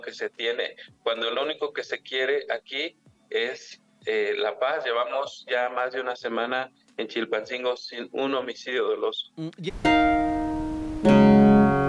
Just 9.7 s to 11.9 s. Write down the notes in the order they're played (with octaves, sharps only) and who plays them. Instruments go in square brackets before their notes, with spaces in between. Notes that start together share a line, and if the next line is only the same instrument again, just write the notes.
[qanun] D#4 A#4 F5
[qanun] C#3 F#3 [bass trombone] G#3